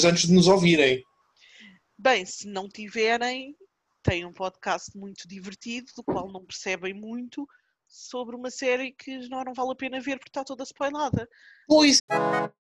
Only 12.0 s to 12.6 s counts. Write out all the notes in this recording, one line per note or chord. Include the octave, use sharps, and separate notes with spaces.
C#3 E3 G#3 E5 G#5
D#5 F#5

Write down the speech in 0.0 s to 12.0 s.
antes de nos ouvirem. Bem, se não tiverem, tem um podcast muito divertido, do qual não percebem muito, sobre uma série que não, não vale a pena ver porque está toda spoilada. Pois